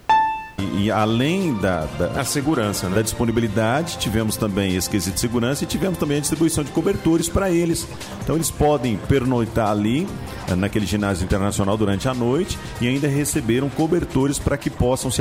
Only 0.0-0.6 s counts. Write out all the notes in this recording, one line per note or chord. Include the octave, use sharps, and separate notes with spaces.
A5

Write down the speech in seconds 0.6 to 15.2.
É. E, e além da, da, A segurança, né? da disponibilidade, tivemos também esse quesito de segurança e tivemos também a distribuição de cobertores para eles. Então eles podem pernoitar ali, eh, naquele ginásio internacional durante a noite e ainda receberam cobertores para que possam se